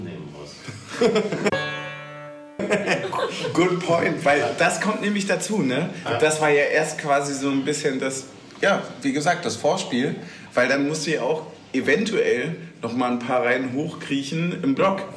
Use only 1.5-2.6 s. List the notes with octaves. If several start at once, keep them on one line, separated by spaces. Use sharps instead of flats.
D3 C#5